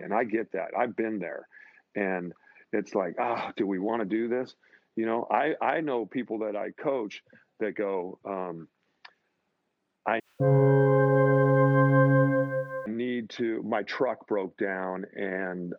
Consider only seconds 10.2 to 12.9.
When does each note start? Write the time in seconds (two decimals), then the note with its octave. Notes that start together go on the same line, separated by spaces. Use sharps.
10.40 C#3 C5